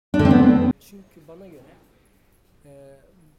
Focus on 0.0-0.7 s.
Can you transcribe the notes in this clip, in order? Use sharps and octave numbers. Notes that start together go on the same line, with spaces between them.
D4
D3
C4
B3